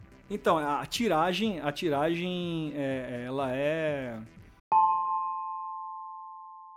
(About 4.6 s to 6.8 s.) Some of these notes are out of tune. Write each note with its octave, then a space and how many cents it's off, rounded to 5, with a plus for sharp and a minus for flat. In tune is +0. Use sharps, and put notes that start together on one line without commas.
A5 -5 C6 +15